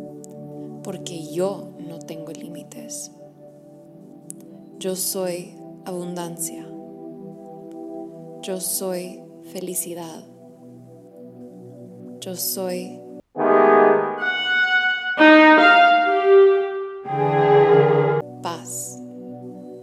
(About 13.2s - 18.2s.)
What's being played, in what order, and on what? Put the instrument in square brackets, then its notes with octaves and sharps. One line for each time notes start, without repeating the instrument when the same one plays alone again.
[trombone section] D#3 G#3 A3 B3 G4 G#4
[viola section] F#5
D#4
F5
G4
[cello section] D3 E3 G#4 [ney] G5
[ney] A#4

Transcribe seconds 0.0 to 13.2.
porque yo no tengo límites. Yo soy abundancia. Yo soy felicidad. Yo soy